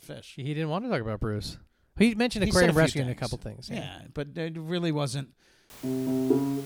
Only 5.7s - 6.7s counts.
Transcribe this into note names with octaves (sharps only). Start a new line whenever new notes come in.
C3
C3
C#3